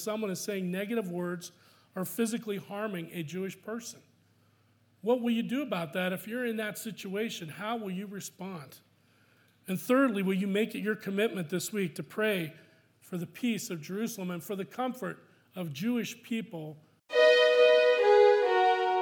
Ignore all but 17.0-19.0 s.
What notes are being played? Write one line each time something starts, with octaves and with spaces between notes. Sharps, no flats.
B4 D#5
B4 D#5
G#4 B4
F#4 A#4